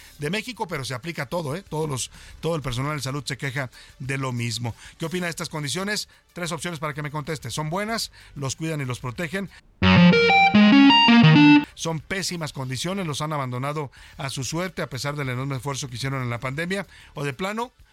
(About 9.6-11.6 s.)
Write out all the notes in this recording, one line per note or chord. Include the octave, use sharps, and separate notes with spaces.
F#2
F3
A#4
G5
G#3
C#4
A#5
A#3
D#3
D4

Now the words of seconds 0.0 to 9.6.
de México, pero se aplica todo, ¿eh? Todos los, todo el personal de salud se queja de lo mismo. ¿Qué opina de estas condiciones? Tres opciones para que me conteste. Son buenas, los cuidan y los protegen.